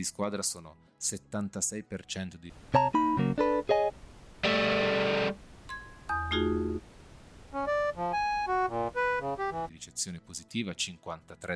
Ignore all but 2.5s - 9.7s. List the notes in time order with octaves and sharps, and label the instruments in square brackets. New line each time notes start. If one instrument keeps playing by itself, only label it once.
[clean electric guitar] C3 C#5 A5 A#5
A#3 D#4 B5
C#3 F#3 A#3
D4 A4 B4
G#4 C#5 D#5 G#5
[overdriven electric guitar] G3 A3
[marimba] C6 G#6
E2 D#6
A3 D#4 F4 F#4 G#4
[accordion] C#4
D5
F3
G#5
F#4
A#2
B4
C#3
G4
E3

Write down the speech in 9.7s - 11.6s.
ricezione positiva, 53%